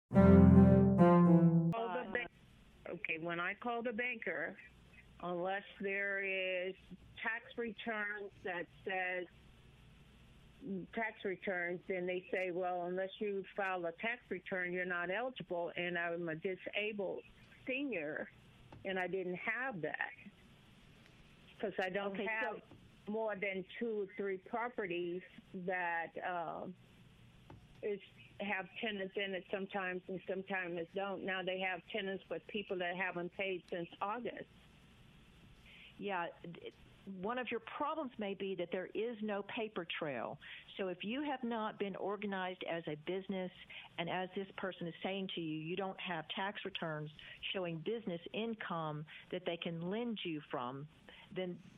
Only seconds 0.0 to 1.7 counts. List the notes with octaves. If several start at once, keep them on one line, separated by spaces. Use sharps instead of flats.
F2 C3 G3
G3
F3
E3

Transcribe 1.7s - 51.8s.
I call the bank, okay, when I call the banker, unless there is tax returns that says tax returns, then they say, well, unless you file a tax return, you're not eligible. And I'm a disabled senior, and I didn't have that because I don't Okay, have more than two or three properties that uh, is have tenants in it sometimes and sometimes don't. Now they have tenants with people that haven't paid since August. Yeah, one of your problems may be that there is no paper trail. So if you have not been organized as a business, and as this person is saying to you, you don't have tax returns showing business income that they can lend you from, then